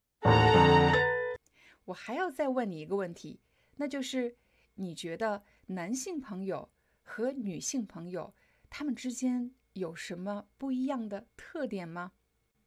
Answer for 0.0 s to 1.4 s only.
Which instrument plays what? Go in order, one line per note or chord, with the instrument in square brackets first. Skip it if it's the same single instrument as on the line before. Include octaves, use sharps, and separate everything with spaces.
[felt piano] A1 D#2 [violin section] A4 F#5 A#5
[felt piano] F2 D3
B4 A6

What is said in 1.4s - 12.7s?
我还要再问你一个问题，那就是你觉得男性朋友和女性朋友他们之间有什么不一样的特点吗？